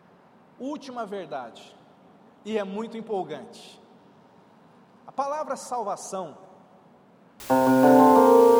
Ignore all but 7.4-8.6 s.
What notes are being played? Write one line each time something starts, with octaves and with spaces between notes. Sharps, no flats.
C3
C3
D3
C4
A#3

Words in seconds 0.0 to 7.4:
Última verdade. E é muito empolgante. A palavra salvação